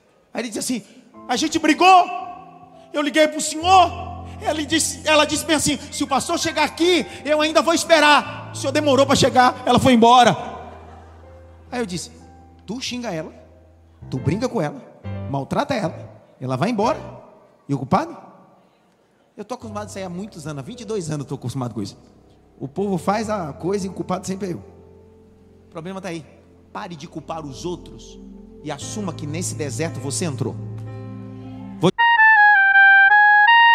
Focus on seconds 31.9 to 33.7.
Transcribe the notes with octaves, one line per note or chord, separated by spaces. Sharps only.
A#5
A5
G#5
G5
G5
G#5
A#5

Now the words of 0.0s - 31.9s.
Aí ele disse assim: a gente brigou. Eu liguei para o senhor. Ela disse, ela disse bem assim: se o pastor chegar aqui, eu ainda vou esperar. O senhor demorou para chegar, ela foi embora. Aí eu disse: tu xinga ela, tu brinca com ela, maltrata ela, ela vai embora. E o culpado? Eu estou acostumado a sair há muitos anos, há 22 anos estou acostumado com isso. O povo faz a coisa e o culpado sempre é eu. O problema está aí. Pare de culpar os outros e assuma que nesse deserto você entrou. Vou